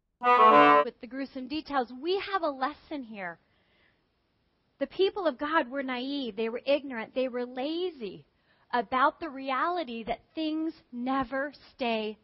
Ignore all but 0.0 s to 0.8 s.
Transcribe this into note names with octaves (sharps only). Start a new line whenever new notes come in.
B3
A3
D3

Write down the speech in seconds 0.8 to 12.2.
with the gruesome details, we have a lesson here. The people of God were naive, they were ignorant, they were lazy about the reality that things never stay